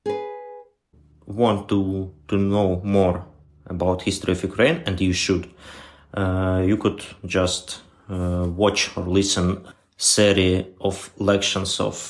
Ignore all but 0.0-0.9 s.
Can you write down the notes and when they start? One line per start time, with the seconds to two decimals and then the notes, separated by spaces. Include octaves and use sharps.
0.06 G#4 B4